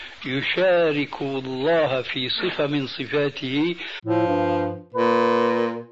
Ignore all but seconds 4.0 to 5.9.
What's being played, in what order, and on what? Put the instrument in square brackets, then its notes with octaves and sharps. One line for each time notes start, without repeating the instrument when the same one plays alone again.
[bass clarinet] A2 [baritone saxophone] F3
[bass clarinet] G2
[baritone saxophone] A#2 [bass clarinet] B4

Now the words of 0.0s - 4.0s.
يشارك الله في صفة من صفاته